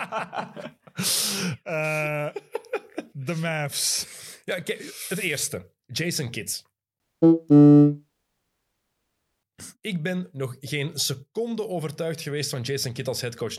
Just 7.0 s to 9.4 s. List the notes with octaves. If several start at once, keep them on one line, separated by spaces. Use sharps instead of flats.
E3
D3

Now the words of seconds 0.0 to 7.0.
Eh, De Mavs. Ja, kijk, het eerste. Jason Kidd.